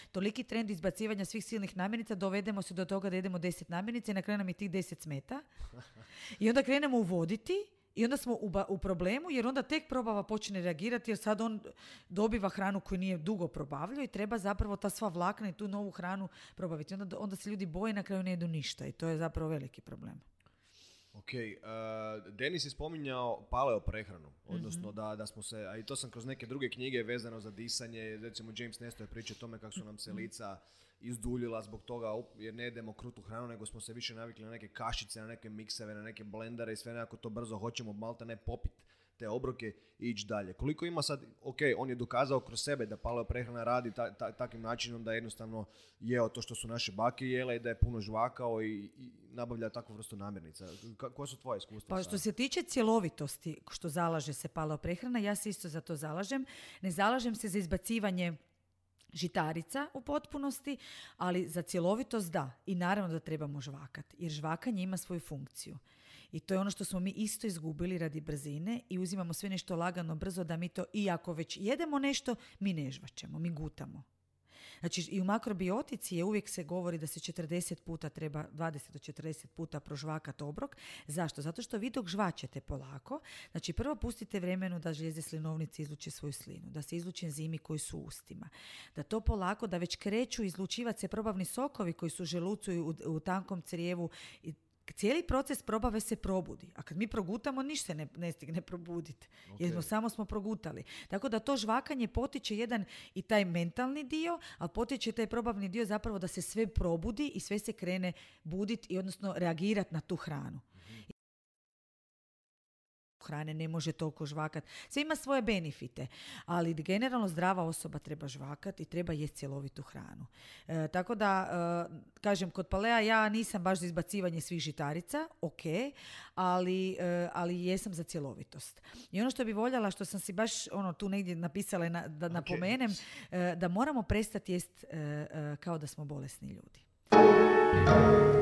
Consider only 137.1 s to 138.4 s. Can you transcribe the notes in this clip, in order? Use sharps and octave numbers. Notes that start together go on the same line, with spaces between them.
A3 D#4 F#4 G#4 A4 G#5
F#2 D#3
D2 A2 C3 G#4 A#4 D#5 F5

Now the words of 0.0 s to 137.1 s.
toliki trend izbacivanja svih silnih namirnica dovedemo se do toga da jedemo 10 namirnica i na kraju nam je tih 10 smeta. I onda krenemo uvoditi i onda smo u, ba- u problemu jer onda tek probava počne reagirati jer sad on dobiva hranu koju nije dugo probavljao i treba zapravo ta sva vlakna i tu novu hranu probaviti. Onda, onda se ljudi boje i na kraju ne jedu ništa i to je zapravo veliki problem. Ok, uh, Denis je spominjao paleo prehranu, odnosno Mhm. da, da smo se, a i to sam kroz neke druge knjige vezano za disanje, recimo James Nestor je pričao o tome kako su nam Mhm. se lica izduljila zbog toga jer ne jedemo krutu hranu, nego smo se više navikli na neke kašice, na neke mikseve, na neke blendere i sve nekako to brzo hoćemo malta ne popit te obroke i ići dalje. Koliko ima sad, ok, on je dokazao kroz sebe da paleo prehrana radi ta, ta- takvim načinom da jednostavno jeo to što su naše bake jele i da je puno žvakao i, i nabavlja takvu vrstu namirnica. Koja su tvoje iskustva? Pa što se tiče cjelovitosti što zalaže se paleo prehrana, ja se isto za to zalažem. Ne zalažem se za izbacivanje žitarica u potpunosti, ali za cjelovitost da. I naravno da trebamo žvakati, jer žvakanje ima svoju funkciju. I to je ono što smo mi isto izgubili radi brzine i uzimamo sve nešto lagano, brzo da mi to, iako već jedemo nešto, mi ne žvačemo, mi gutamo. Znači i u makrobiotici je uvijek se govori da se 40 puta treba, 20 do 40 puta prožvakati obrok. Zašto? Zato što vi dok žvačete polako, znači prvo pustite vremenu da žlijezde slinovnice izluče svoju slinu, da se izluče enzimi koji su u ustima, da to polako, da već kreću izlučivati se probavni sokovi koji su želucu u tankom crijevu i cijeli proces probave se probudi. A kad mi progutamo, ništa ne, ne stigne probuditi. Jer smo, samo smo progutali. Tako da to žvakanje potiče jedan i taj mentalni dio, a potiče taj probavni dio zapravo da se sve probudi i sve se krene buditi i odnosno reagirati na tu hranu. Hrane ne može toliko žvakat. Sve ima svoje benefite, ali generalno zdrava osoba treba žvakat i treba jesti cjelovitu hranu. E, tako da, e, kažem, kod palea ja nisam baš za izbacivanje svih žitarica, ok, ali, e, ali jesam za cjelovitost. I ono što bi voljela, što sam si baš ono tu negdje napisala na- da napomenem, e, da moramo prestati jest e, e, kao da smo bolesni ljudi.